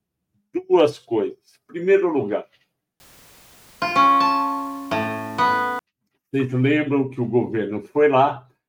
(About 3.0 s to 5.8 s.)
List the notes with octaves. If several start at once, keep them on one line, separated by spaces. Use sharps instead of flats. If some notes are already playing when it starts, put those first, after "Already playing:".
F4
C#4
A5
A2
B3